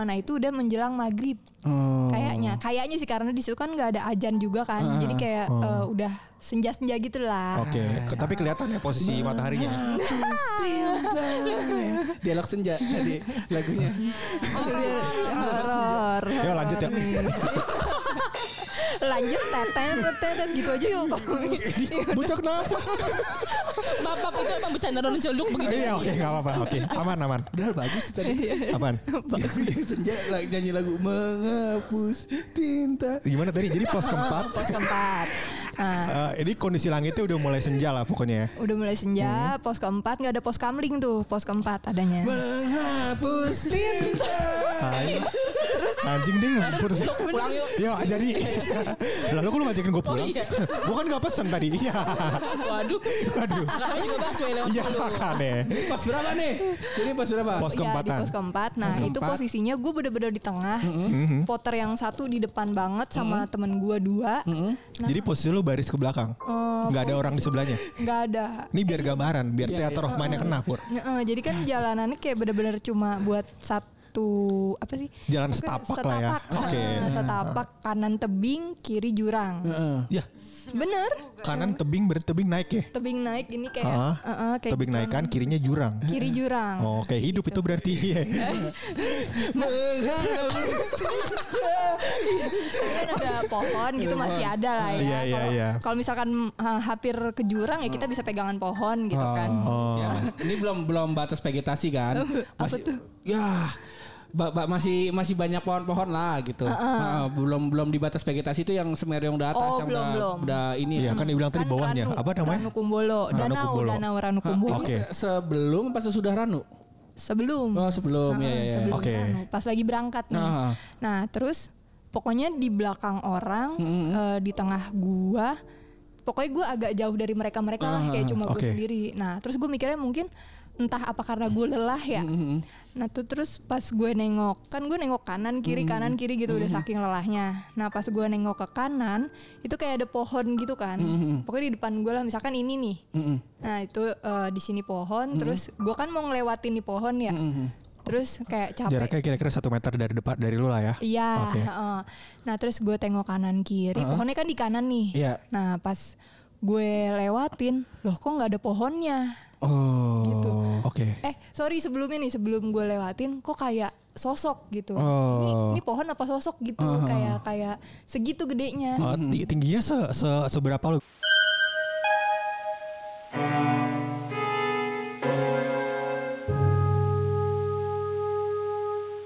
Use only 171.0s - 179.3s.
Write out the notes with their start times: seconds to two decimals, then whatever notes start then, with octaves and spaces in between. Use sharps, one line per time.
171.23 D#5 F#6 G6
172.04 G#5
173.31 B2 D3 B3
174.28 B3 G#4 A4
175.22 C#3 B3 C5
176.48 G2 C#3 G#4